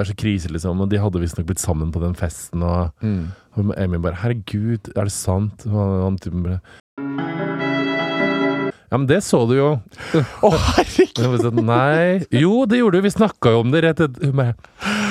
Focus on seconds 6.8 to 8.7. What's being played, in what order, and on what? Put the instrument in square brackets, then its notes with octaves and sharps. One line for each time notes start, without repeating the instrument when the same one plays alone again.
[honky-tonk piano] C#3
E3
G3
[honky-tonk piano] C#3 [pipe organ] E5
[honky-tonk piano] C#3
E3
G3
C#3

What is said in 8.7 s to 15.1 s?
'Ja, men det så du jo'. Å, herregud! Jeg bare sånn, Nei. Jo, det gjorde du. Vi snakka jo om det rett etter Hun bare